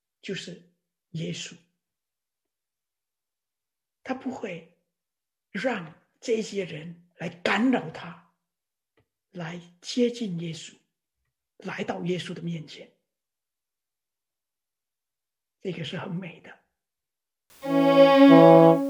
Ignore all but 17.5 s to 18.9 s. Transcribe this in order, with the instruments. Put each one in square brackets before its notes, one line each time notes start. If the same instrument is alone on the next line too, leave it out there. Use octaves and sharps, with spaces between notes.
[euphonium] E3 [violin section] C#4
[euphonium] E3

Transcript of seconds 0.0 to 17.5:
就是耶稣，他不会让这些人来干扰他，来接近耶稣，来到耶稣的面前。这个是很美的。